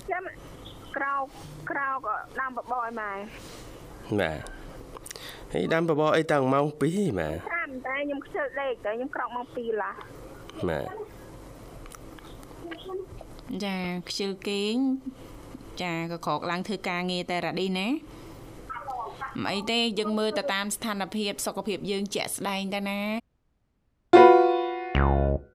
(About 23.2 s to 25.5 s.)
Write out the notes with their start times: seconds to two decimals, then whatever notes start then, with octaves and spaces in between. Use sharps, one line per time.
24.13 F4 F#4 B4
24.95 C#2